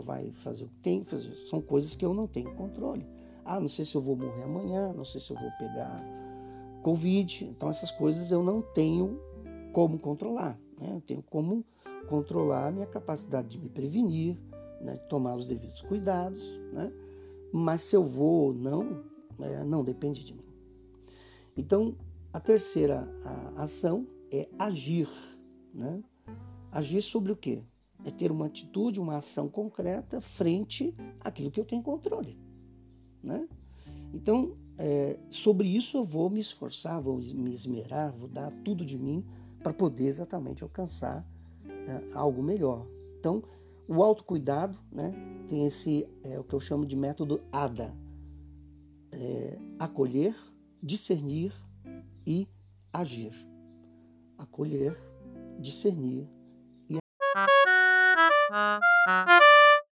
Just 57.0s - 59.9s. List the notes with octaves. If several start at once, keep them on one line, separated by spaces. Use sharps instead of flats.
C#5
G3
C#5
F#4
E4
D5
G#3
F5
F#3
F4
D5